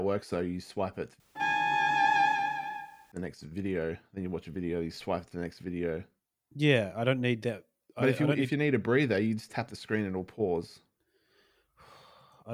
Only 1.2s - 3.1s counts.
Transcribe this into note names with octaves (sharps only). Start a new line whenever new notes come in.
G#5 A5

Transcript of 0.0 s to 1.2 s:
works, though. You swipe it to